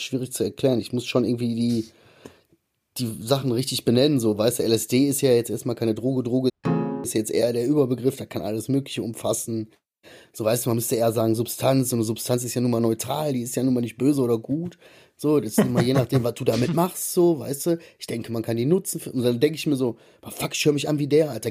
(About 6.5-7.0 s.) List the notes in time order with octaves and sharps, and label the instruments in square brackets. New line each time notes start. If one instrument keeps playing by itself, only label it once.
[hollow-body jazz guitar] C#3 [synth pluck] E3 A3 C4 F4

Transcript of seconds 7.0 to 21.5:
ist jetzt eher der Überbegriff, da kann alles Mögliche umfassen. So, weißt du, man müsste eher sagen Substanz, und eine Substanz ist ja nun mal neutral, die ist ja nun mal nicht böse oder gut. So, das ist immer je nachdem, was du damit machst, so, weißt du. Ich denke, man kann die nutzen. Und dann denke ich mir so, "Boah, fuck, ich höre mich an wie der, Alter,